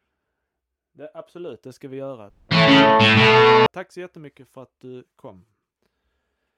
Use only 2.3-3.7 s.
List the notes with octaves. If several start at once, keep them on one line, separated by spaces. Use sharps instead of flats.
A2 E3 A3
C#3
A2
B2 A3 A4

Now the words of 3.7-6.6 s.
Tack så jättemycket för att du kom.